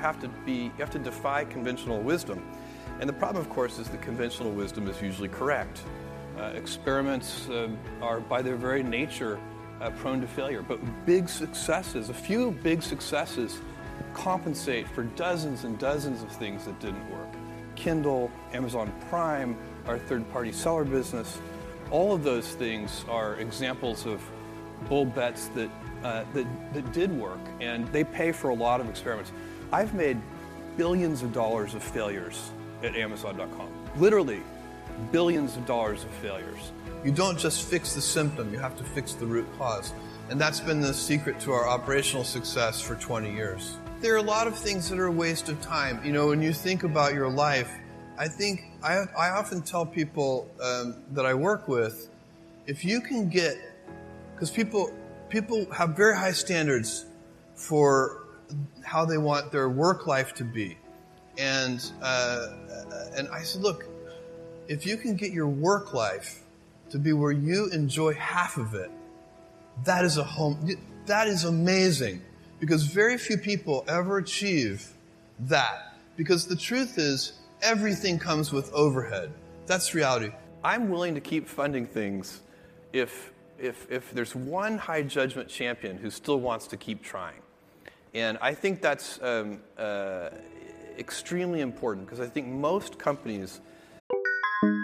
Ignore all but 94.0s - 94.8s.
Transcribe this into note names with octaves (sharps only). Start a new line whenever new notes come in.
G4 B4
F#6 A#6
C6 G#6
G#3 D#4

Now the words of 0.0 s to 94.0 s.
have to be, you have to defy conventional wisdom. And the problem, of course, is that conventional wisdom is usually correct. Uh, experiments uh, are, by their very nature, uh, prone to failure. But big successes, a few big successes, compensate for dozens and dozens of things that didn't work. Kindle, Amazon Prime, our third party seller business, all of those things are examples of bold bets that, uh, that, that did work, and they pay for a lot of experiments. I've made billions of dollars of failures at Amazon.com. Literally, billions of dollars of failures. You don't just fix the symptom, you have to fix the root cause. And that's been the secret to our operational success for 20 years. There are a lot of things that are a waste of time. You know, when you think about your life, I think I, I often tell people um, that I work with, if you can get, because people people have very high standards for how they want their work life to be, and uh, and I said, look, if you can get your work life to be where you enjoy half of it, that is a home. That is amazing because very few people ever achieve that. Because the truth is, everything comes with overhead. That's reality. I'm willing to keep funding things if, if, if there's one high judgment champion who still wants to keep trying. And I think that's um, uh, extremely important because I think most companies,